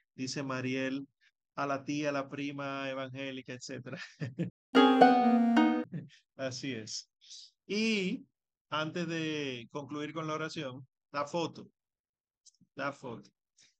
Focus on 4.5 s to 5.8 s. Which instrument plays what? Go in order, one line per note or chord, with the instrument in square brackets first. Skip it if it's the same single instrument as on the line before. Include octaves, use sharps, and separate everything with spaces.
[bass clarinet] C4 [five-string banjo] C#4 G#4 A#4
[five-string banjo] B3 F#5
[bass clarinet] A#3
[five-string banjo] B3 D#4